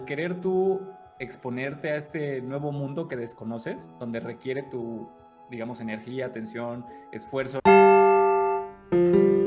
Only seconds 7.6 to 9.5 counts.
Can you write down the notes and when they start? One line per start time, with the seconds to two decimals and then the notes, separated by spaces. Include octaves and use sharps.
7.65 G3 G4 F5 A5
8.92 F3
9.13 G3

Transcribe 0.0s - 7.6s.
querer tú exponerte a este nuevo mundo que desconoces, donde requiere tu, digamos, energía, atención, esfuerzo